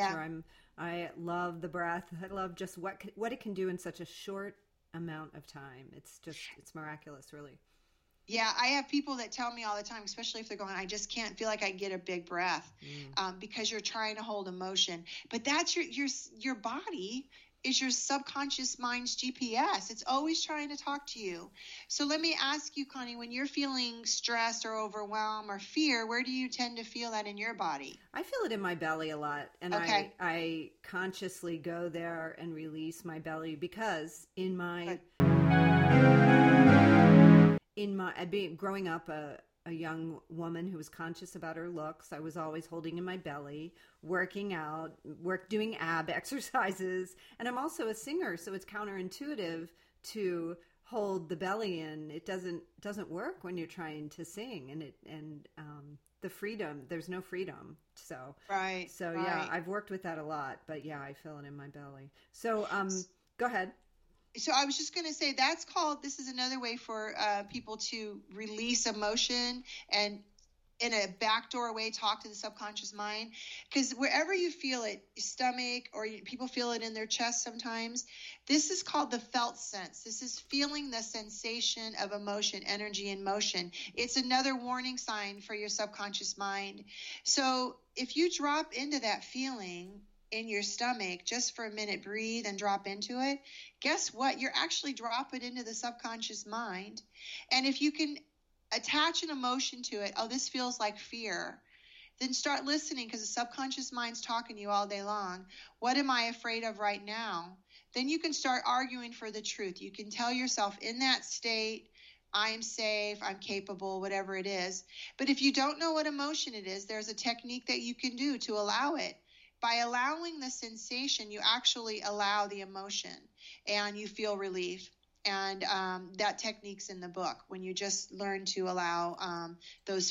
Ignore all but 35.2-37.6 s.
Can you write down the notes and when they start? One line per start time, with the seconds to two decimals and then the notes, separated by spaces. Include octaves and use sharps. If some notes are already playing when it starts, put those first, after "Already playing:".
Already playing: F#2 C#3 E3
35.50 F#5 G#5
35.88 C#3 E3 G#3 C4 F5 G5
36.27 F#5 G#5
36.65 G#2 E3 G#3 C#4 F5 G5